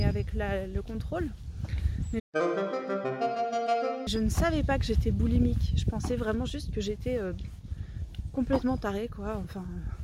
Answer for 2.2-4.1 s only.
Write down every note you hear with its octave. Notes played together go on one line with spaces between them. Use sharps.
D#3
F3
G3
C4
G3
C3
A#3
A#3
A#3
A#3
C4